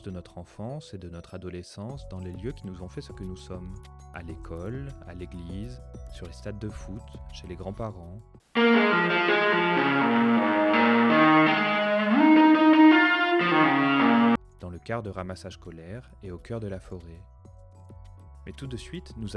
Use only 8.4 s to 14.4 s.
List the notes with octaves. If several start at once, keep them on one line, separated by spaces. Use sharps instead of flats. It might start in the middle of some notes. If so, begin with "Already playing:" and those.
A#3
G#3
F3
F3
G#3
F3
C#3
A#2
G#2
A#2
D#3
G#3
D#4
D#4
D#4
D#4
F4
F3
D#3
C#3
A#2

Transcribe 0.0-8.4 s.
de notre enfance et de notre adolescence dans les lieux qui nous ont fait ce que nous sommes. À l'école, à l'église, sur les stades de foot, chez les grands-parents,